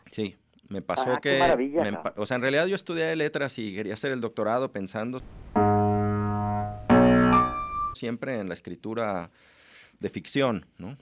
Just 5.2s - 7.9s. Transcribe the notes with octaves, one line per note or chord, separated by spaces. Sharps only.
G#2
B1
D6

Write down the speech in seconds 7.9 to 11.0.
siempre en la escritura de ficción, ¿no?